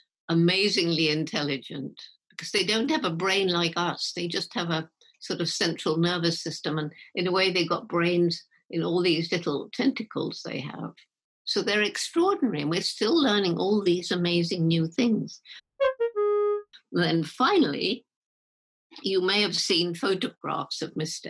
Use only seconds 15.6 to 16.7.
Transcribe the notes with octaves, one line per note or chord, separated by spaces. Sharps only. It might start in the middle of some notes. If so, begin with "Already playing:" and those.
C#5
C5
A#4
G#4